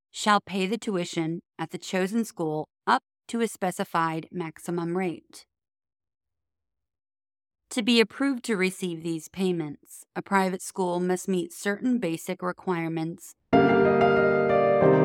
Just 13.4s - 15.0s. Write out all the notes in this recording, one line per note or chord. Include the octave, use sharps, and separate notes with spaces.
D3 G3 A#3 F5
F5
D#5
F5
D#5
D5
C3 D#3 G3 C5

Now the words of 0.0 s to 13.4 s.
shall pay the tuition at the chosen school up to a specified maximum rate. To be approved to receive these payments, a private school must meet certain basic requirements